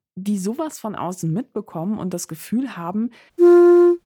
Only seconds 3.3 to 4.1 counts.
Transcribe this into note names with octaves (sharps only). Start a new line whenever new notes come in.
F4